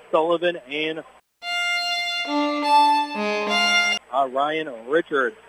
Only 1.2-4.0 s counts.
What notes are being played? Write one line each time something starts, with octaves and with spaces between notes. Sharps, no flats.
F5
D4
A5
G#3
F5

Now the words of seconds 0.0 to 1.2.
Sullivan, and